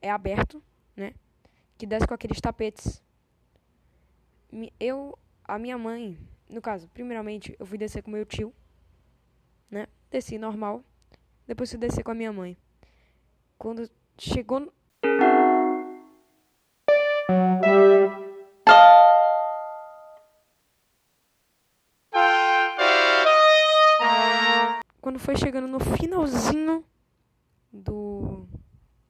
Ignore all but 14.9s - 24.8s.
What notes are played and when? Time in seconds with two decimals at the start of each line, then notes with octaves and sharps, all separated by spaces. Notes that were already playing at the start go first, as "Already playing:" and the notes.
15.03 C#4 G#4 A#4
15.19 C4 D#4 F#4 E5 F#5 A5
15.62 C7
16.88 D5
17.29 F#3
17.63 G3 E5
18.67 D#5 F5 A5
22.14 F4 A4 G5
22.78 E4 F#4 G4 C5 D5 F5
23.25 D#5
24.01 A3 A#3 A#5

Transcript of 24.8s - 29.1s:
quando foi chegando no finalzinho do